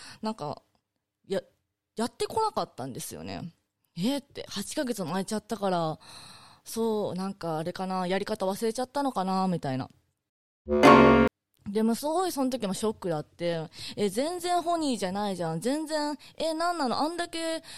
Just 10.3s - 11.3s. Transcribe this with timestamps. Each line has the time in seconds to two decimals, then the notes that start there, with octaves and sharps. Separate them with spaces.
10.68 D2
10.83 C#3 A#3 D4 F4 C#6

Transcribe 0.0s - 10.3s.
なんか、や、やってこなかったんですよね。えー、って、8ヶ月も空いちゃったから、そう、なんかあれかな、やり方忘れちゃったのかな、みたいな。